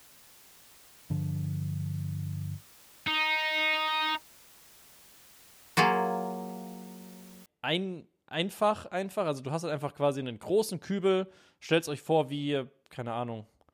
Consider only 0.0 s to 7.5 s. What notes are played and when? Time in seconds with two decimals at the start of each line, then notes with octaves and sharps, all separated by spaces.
1.10 G2 D3 F3
3.07 D#4
5.77 F#3 A#3 F4 G#4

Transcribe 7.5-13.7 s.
ein, einfach, einfach. Also du hast halt einfach quasi einen großen Kübel. Stellt euch vor, wie, keine Ahnung,